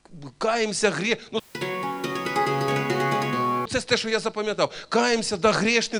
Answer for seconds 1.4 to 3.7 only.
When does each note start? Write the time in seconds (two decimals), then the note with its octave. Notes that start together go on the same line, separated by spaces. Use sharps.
1.55 B4
1.61 F#3 C#5
1.83 C#4
2.04 F#3 D#5
2.15 C#5
2.25 C#4 B4
2.36 G#4
2.46 C#3 G#4
2.61 G#4
2.68 G#3 B3 C#5
2.76 B4
2.90 C#3 F#4
3.00 G#4
3.11 G#3 B3 B4
3.22 C#5
3.33 B2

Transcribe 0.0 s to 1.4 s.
каємося, грі... Ну,